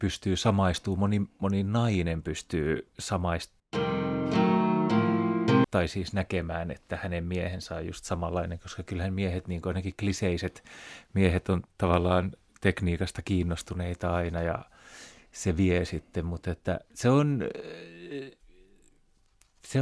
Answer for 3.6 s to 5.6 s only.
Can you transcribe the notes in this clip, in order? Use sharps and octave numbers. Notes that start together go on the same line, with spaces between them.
F2 C3 D#3 G3
D#3 F#3 A3
A2 F3 A#3
C3 D#3 G#3